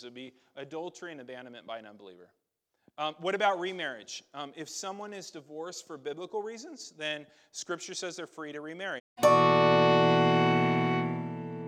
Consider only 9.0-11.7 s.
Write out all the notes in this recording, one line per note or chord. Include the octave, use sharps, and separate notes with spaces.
B2 E3 A#3 F#4 A4 D5 C#6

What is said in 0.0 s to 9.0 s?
It would be adultery and abandonment by an unbeliever. Um, what about remarriage? Um, if someone is divorced for biblical reasons, then Scripture says they're free to remarry.